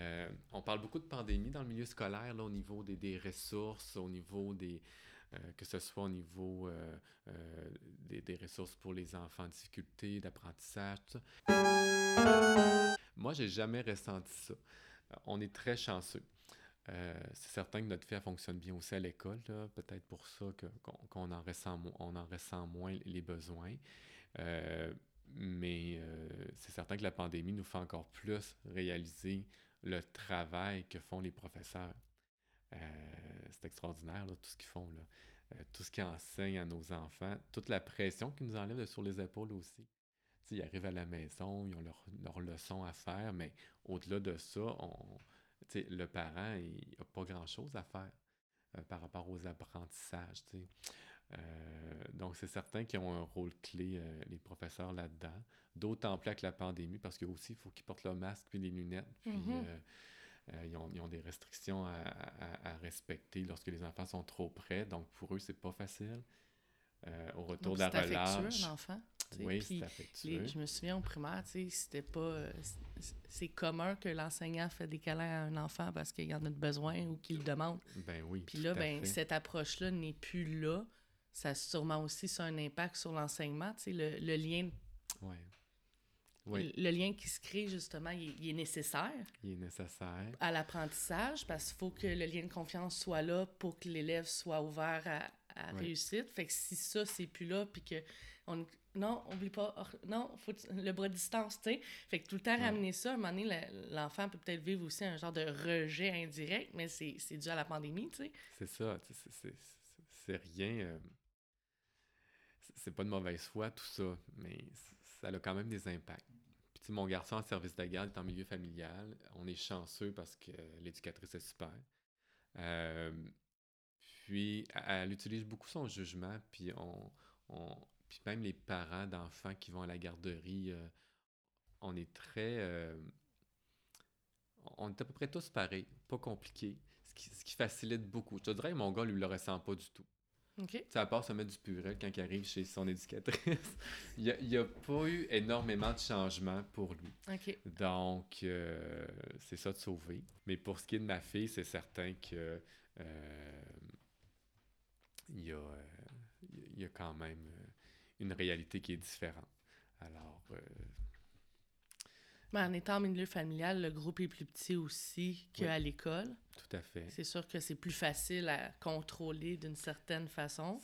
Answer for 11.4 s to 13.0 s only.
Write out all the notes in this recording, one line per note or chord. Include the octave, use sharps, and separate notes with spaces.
G3 G#5
G#5
A#3
A3 F#5
F#5
G#3 G5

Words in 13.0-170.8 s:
Moi, j'ai jamais ressenti ça. on est très chanceux. C'est certain que notre fille fonctionne bien aussi à l'école, peut-être pour ça qu'on en, ressent, on en ressent moins les besoins. mais c'est certain que la pandémie nous fait encore plus réaliser le travail que font les professeurs. c'est extraordinaire, tout ce qu'ils font. Là. Euh, tout ce qu'ils enseignent à nos enfants, toute la pression qu'ils nous enlèvent sur les épaules aussi. ils arrivent à la maison, ils ont leur, leur à faire, mais au-delà de ça, on, le parent, il n'a pas grand-chose à faire euh, par rapport aux apprentissages. Euh, donc, c'est certain qu'ils ont un rôle clé, les professeurs, là-dedans. D'autant plus avec la pandémie, parce que aussi, il faut qu'ils portent le masque puis les lunettes. Puis, mm-hmm. Euh, ils, ont, des restrictions à, respecter lorsque les enfants sont trop près. Donc, pour eux, c'est pas facile. Euh, au retour de la relâche. un enfant. Oui, c'est affectueux. je me souviens au primaire, c'était pas... Euh, c'est commun que l'enseignant fait des câlins à un enfant parce qu'il y en a besoin ou qu'il le demande. Ben oui, Puis là, ben, cette approche-là n'est plus là. Ça a sûrement aussi ça un impact sur l'enseignement, le, le lien... Ouais. Le lien qui se crée, justement, il, est nécessaire. Il est nécessaire. À l'apprentissage, parce qu'il faut que le lien de confiance soit là pour que l'élève soit ouvert à, à réussite. Fait que si ça, c'est plus là, puis que. On, non, oublie pas. Non, faut le bras de distance, tu sais. Fait que tout le temps ramener ça, à un moment donné, l'enfant peut peut-être vivre aussi un genre de rejet indirect, mais c'est dû à la pandémie, tu sais. C'est ça. C'est rien. Euh, c'est pas de mauvaise foi, tout ça, mais ça a quand même des impacts. Puis, mon garçon en service de garde est en milieu familial. On est chanceux parce que l'éducatrice est super. Euh, puis, elle utilise beaucoup son jugement, puis on, puis même les parents d'enfants qui vont à la garderie, euh, on est très... Euh, on est à peu près tous pareils, pas compliqué, ce qui, facilite beaucoup. Je te dirais, mon gars, lui, le ressent pas du tout. Ça à part se mettre du purée quand il arrive chez son éducatrice, il n'y a, pas eu énormément de changements pour lui. Donc, euh, c'est ça de sauver. Mais pour ce qui est de ma fille, c'est certain que euh, il, y a, il y a quand même une réalité qui est différente. Alors, mais en étant en milieu familial, le groupe est plus petit aussi qu'à l'école. Tout à fait. C'est sûr que c'est plus facile à contrôler d'une certaine façon.